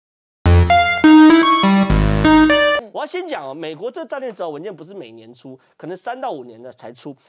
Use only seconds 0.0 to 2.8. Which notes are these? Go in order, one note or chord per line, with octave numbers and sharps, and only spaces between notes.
F2
F5
D#4
E4
C#6
G3
G#1
D#4
D5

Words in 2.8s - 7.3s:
我。先讲哦，美国这战略指导文件不是每年出，可能三到五年的才出。